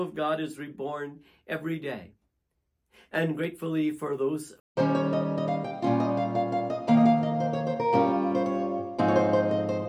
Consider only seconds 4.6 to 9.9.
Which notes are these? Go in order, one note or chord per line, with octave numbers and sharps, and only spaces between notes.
D#3 G3 C#4 C5
C#5
D#5
D#5
F5
G5
A#2 G3 C#4 F4
D#5
F5
F5
F5
D#5
F2 D#3 A#3 F5
D#5
F5
D#5
C5
C#5
C5
A#4
G2 G3 C#4 F4
C5
C#5
G#2 F3 C4 D#4
C#5
C5
C5
D#5
C5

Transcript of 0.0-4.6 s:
of God is reborn every day. And gratefully for those